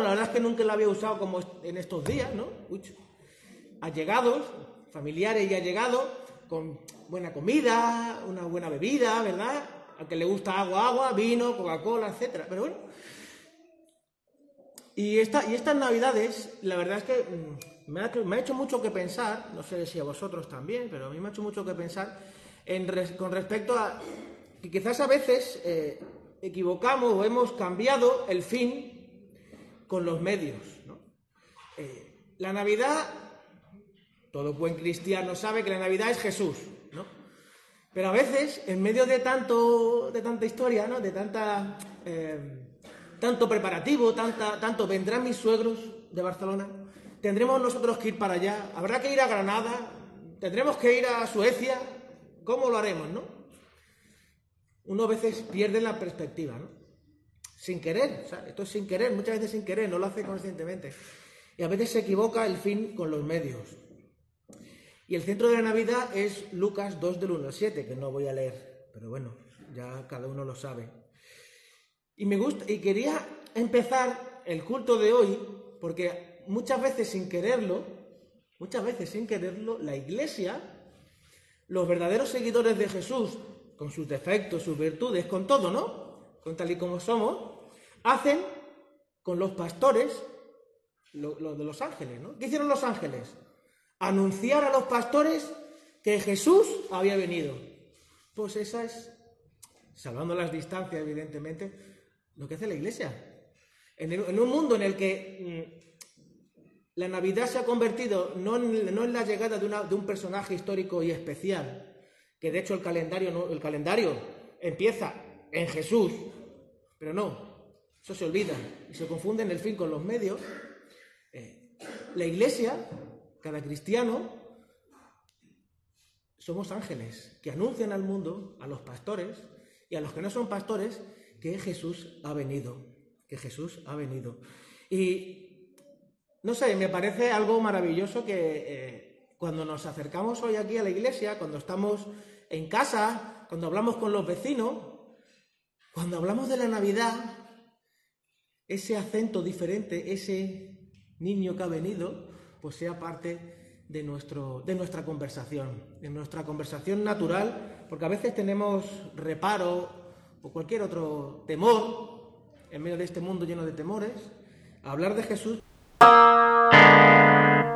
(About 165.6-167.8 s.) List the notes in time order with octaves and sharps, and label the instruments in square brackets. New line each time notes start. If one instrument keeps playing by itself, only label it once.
[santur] A#3 D#6 E6
[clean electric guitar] D3 G#3 B3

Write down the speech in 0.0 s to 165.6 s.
la verdad es que nunca la había usado como en estos días, ¿no? Uy, allegados, familiares y allegados, con buena comida, una buena bebida, ¿verdad? Al que le gusta agua, agua, vino, Coca-Cola, etcétera. Pero bueno. Y, esta, y estas navidades, la verdad es que mm, me ha, hecho mucho que pensar, no sé si a vosotros también, pero a mí me ha hecho mucho que pensar con respecto a que quizás a veces eh, equivocamos o hemos cambiado el fin con los medios. Eh, la Navidad todo buen cristiano sabe que la Navidad es Jesús, ¿no? Pero a veces, en medio de tanto, de tanta historia, ¿no? De tanta, eh, tanto preparativo, tanta, tanto vendrán mis suegros de Barcelona, tendremos nosotros que ir para allá, habrá que ir a Granada, tendremos que ir a Suecia, ¿cómo lo haremos, no? Uno a veces pierde la perspectiva, ¿no? Sin querer, o sea, esto es sin querer, muchas veces sin querer, no lo hace conscientemente. Y a veces se equivoca el fin con los medios. Y el centro de la Navidad es Lucas 2 del 1 al 7, que no voy a leer, pero bueno, ya cada uno lo sabe. Y me gusta, y quería empezar el culto de hoy, porque muchas veces sin quererlo, muchas veces sin quererlo, la iglesia, los verdaderos seguidores de Jesús, con sus defectos, sus virtudes, con todo, ¿no? Con tal y como somos, hacen con los pastores lo, de los ángeles, ¿no? ¿Qué hicieron los ángeles? anunciar a los pastores que Jesús había venido. Pues esa es, salvando las distancias, evidentemente, lo que hace la iglesia. En un mundo en el que mm, la Navidad se ha convertido no en, no en la llegada de, una, de, un personaje histórico y especial, que de hecho el calendario, no, el calendario empieza en Jesús, pero no, eso se olvida y se confunde en el fin con los medios. Eh, la iglesia cada cristiano somos ángeles que anuncian al mundo, a los pastores y a los que no son pastores, que Jesús ha venido, que Jesús ha venido. Y no sé, me parece algo maravilloso que eh, cuando nos acercamos hoy aquí a la iglesia, cuando estamos en casa, cuando hablamos con los vecinos, cuando hablamos de la Navidad, ese acento diferente, ese niño que ha venido, pues sea parte de, nuestro, de nuestra conversación, de nuestra conversación natural, porque a veces tenemos reparo o cualquier otro temor en medio de este mundo lleno de temores, hablar de Jesús,